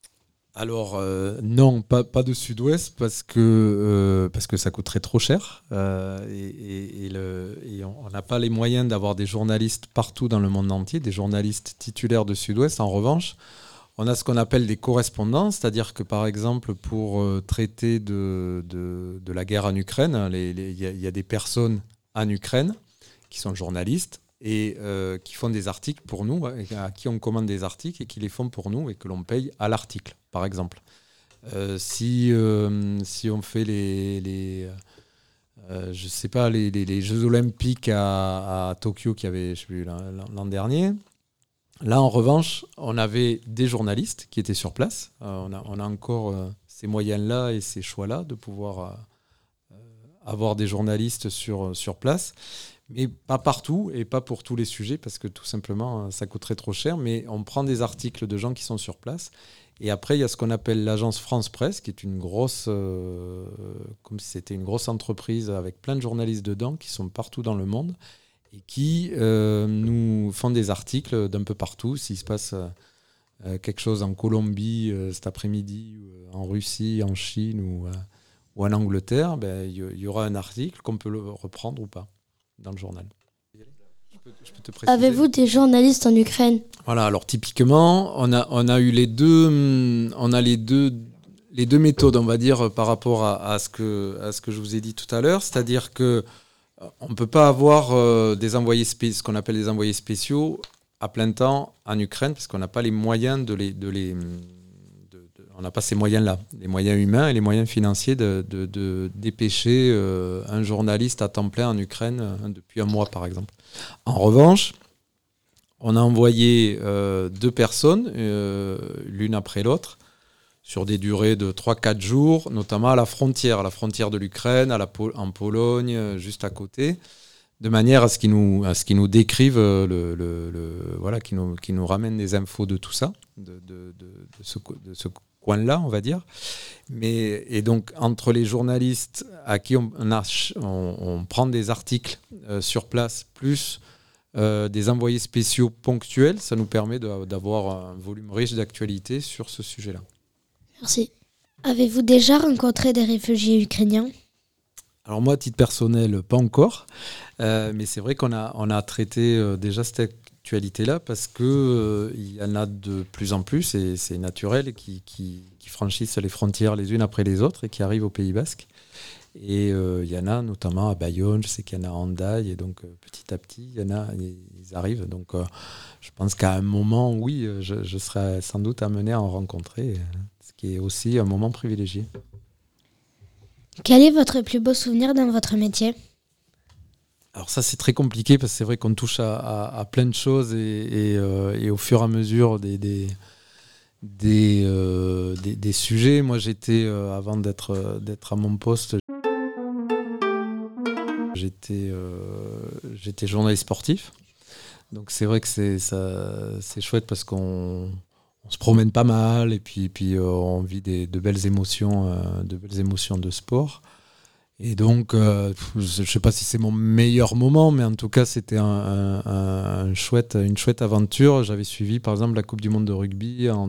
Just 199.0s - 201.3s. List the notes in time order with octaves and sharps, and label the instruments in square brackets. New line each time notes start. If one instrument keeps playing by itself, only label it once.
[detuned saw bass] C#4
[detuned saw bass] C4 [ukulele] A4
[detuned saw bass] B3
A#3
[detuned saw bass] B3 [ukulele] A4
[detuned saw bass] A#3
[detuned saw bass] A3 [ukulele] G4
[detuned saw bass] B3
[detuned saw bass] A#3 [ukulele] A#4
[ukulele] E4
D#4
[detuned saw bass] A#3